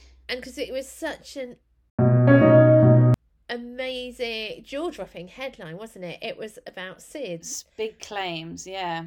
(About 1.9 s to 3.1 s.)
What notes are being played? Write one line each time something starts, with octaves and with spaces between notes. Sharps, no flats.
B2
C#4
B2 D#4
B2